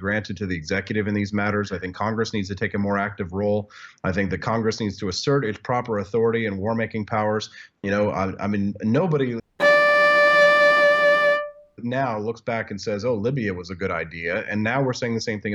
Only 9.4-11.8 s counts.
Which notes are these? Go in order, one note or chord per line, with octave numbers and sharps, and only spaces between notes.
D5